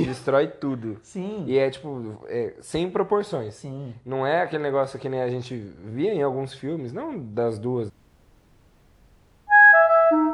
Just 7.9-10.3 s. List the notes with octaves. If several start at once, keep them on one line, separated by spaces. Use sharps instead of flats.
G#5
E5
E5
D#4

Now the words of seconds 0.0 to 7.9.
Destrói tudo. Sim, E é tipo, é, sem proporções. sim. Não é aquele negócio que nem a gente via em alguns filmes, não das duas,